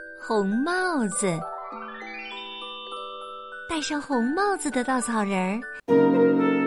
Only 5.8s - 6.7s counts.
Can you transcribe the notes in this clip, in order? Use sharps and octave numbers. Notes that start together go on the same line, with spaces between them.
C#3 F#3 A#3 D#4 A#4
C5
A#4
A4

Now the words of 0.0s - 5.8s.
红帽子。戴上红帽子的稻草人儿，